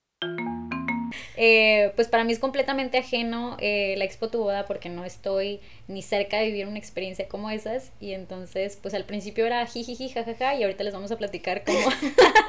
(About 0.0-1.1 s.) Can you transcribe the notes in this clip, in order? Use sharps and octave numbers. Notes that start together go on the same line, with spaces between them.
E3 F4
A#3
E2
E3 C4
A#3